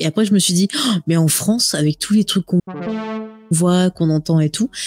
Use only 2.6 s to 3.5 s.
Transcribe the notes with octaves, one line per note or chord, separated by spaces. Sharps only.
F#3
D3
F3
A3